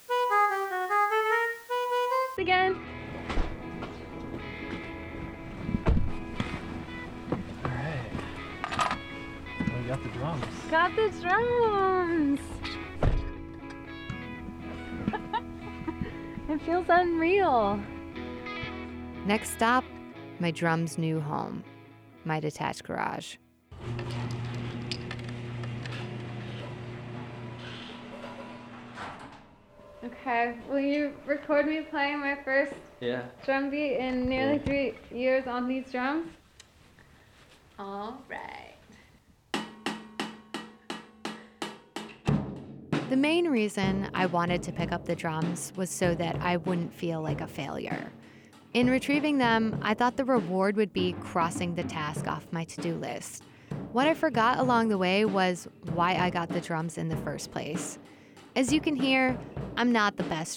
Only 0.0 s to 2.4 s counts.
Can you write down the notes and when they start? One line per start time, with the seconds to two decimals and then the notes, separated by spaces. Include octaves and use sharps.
0.10 B4
0.30 G#4
0.50 G4
0.71 F#4
0.90 G#4
1.11 A4
1.24 A4
1.31 A#4
1.70 B4
1.91 B4
2.11 C5